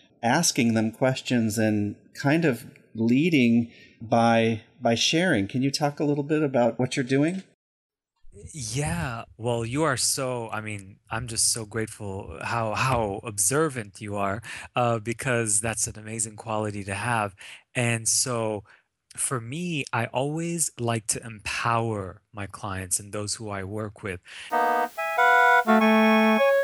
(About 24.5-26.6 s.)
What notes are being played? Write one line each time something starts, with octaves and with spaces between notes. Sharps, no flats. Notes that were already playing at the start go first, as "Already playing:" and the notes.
A#3 B3 D#4
E5 G#5
B4 F5 F#5
A3 F#4 F5
A3 G#5 C#6
C#5